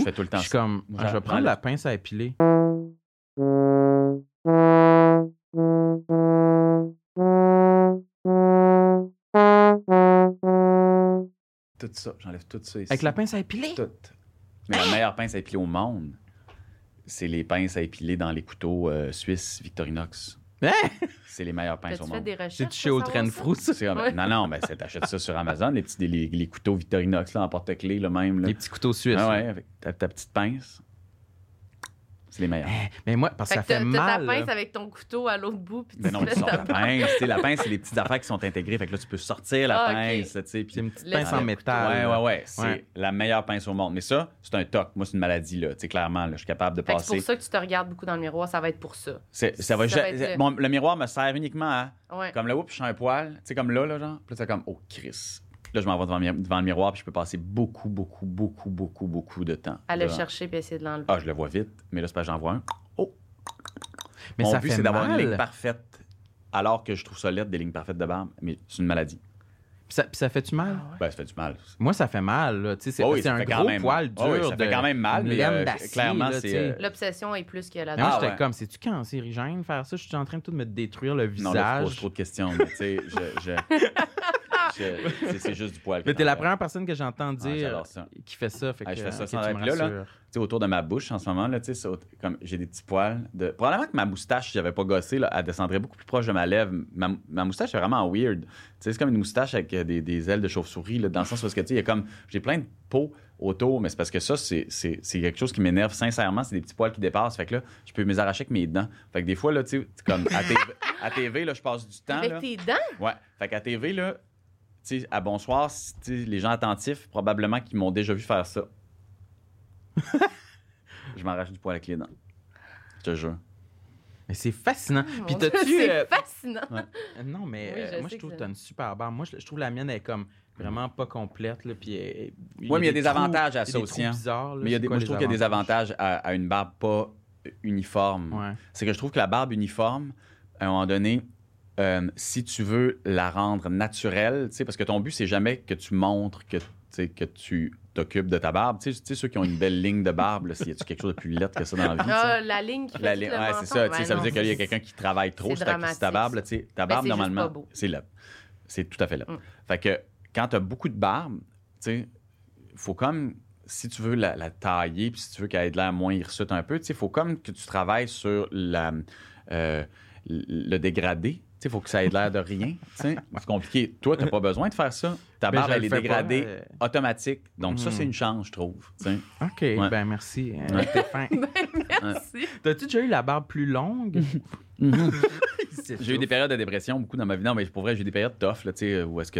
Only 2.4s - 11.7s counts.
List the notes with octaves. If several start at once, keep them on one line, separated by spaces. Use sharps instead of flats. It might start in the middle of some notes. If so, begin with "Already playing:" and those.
Already playing: E3
C#3
E3
E3
E3
F#3
F#3
G#3
F#3
F#3